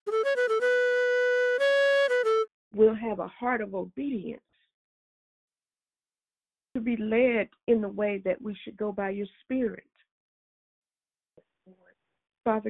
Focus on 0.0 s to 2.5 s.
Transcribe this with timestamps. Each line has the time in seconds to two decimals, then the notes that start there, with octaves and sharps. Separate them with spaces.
0.07 G#4
0.11 A4
0.24 C#5
0.36 B4
0.49 A4
0.61 B4
1.59 C#5
2.09 B4
2.24 A4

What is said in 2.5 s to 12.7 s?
we'll have a heart of obedience to be led in the way that we should go by your Spirit. Father